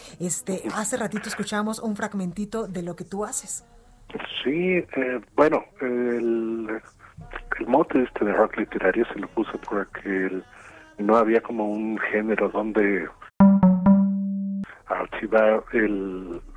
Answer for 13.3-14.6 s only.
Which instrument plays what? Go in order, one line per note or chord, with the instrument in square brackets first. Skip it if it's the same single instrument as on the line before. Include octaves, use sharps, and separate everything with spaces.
[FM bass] G3
F#3
G3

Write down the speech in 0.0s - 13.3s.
Este, hace ratito escuchamos un fragmentito de lo que tú haces. Sí, eh, bueno, el el mote este de rock literario se lo puse porque no había como un género donde